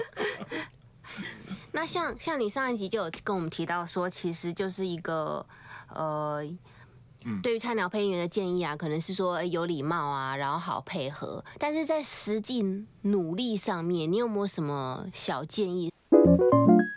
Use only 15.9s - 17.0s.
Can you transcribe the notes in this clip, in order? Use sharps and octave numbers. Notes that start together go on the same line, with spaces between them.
D4 E4 F4 G#4 B4 D5
E2 F3 C#4 C5 D5
F#4 B4
A#2 C#4 D5 C6
F#3 A3 D4 F4 F5
G#6